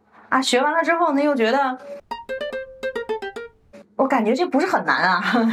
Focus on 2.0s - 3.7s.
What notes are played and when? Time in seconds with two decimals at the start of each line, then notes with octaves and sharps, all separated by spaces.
2.11 A#5
2.29 C5
2.41 D5
2.52 C5
2.83 C5
2.95 A#4
3.09 A4
3.22 G4
3.36 A#4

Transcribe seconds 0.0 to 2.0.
啊，学完了之后呢，又觉得